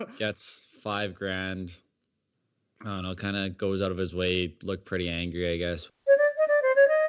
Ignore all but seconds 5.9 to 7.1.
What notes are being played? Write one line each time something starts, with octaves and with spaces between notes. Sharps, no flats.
C#5
D5
D#5
D5
C5
C#5
D#5